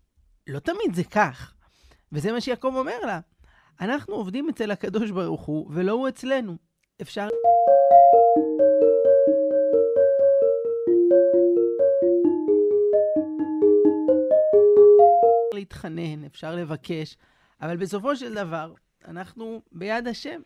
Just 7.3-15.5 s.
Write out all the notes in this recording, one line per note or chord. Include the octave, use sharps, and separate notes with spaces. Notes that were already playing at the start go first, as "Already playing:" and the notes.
Already playing: A#4
F5
C#5
F5
A#4
D#4
C#5
A#4
C#5
D#4
C#5
A#4
C#5
C#5
A#4
A#4
F4
C#5
F4
A#4
C#5
F4
D#4
G#4
G#4
D#5
D#4
D#4
G#4
D#4
C5
D#5
G#4
G#4
F5
A#4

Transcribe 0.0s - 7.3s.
לא תמיד זה כך. וזה מה שיעקב אומר לה. אנחנו עובדים אצל הקדוש ברוך הוא, ולא הוא אצלנו. אפשר